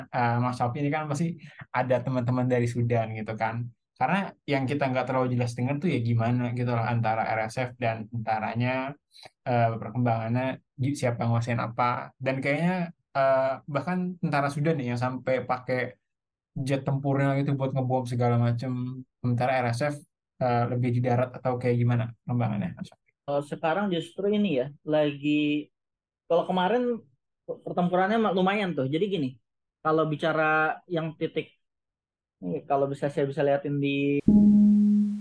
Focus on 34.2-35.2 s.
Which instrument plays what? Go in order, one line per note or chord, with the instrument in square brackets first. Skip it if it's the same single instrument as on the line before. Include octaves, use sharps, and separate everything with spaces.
[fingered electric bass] G#3